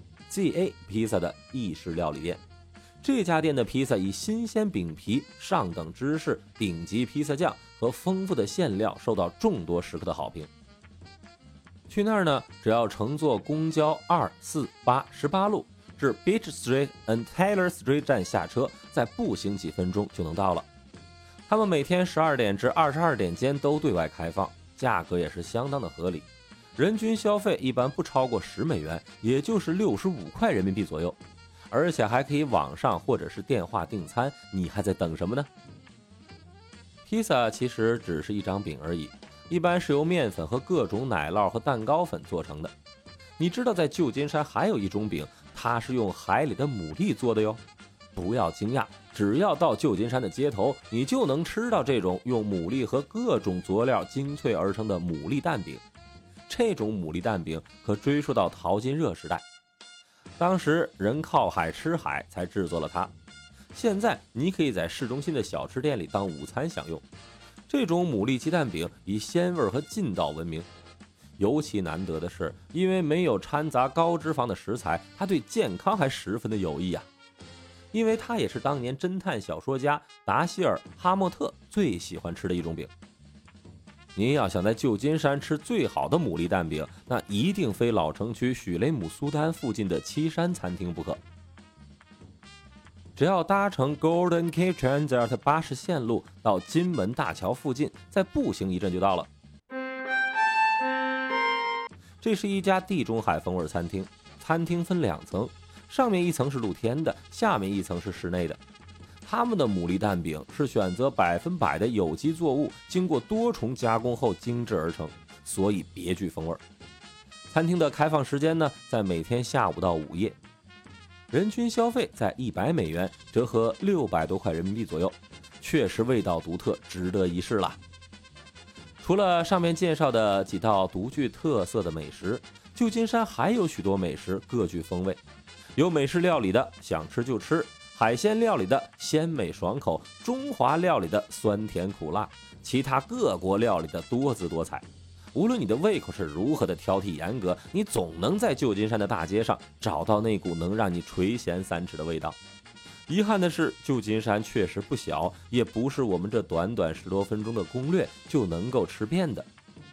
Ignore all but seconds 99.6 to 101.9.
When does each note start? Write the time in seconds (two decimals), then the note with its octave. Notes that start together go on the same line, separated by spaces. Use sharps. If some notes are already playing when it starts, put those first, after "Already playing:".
99.72 C4
100.08 G5
100.36 A5
100.81 C4
101.31 A#4 C6